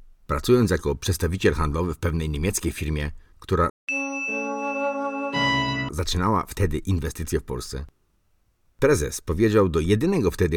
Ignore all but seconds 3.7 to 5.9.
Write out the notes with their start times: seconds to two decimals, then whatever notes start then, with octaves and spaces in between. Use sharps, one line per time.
3.89 C#4 E7
4.28 A3 C#4
5.33 C2 A2 C#3 B5